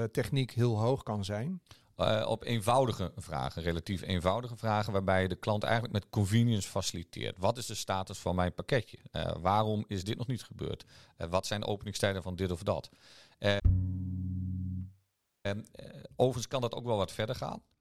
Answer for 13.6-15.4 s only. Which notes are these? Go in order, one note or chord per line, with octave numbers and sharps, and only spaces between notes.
F#2 C3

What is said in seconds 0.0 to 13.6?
techniek heel hoog kan zijn? Uh, op eenvoudige vragen, relatief eenvoudige vragen, waarbij je de klant eigenlijk met convenience faciliteert. Wat is de status van mijn pakketje? Uh, waarom is dit nog niet gebeurd? Uh, wat zijn de openingstijden van dit of dat?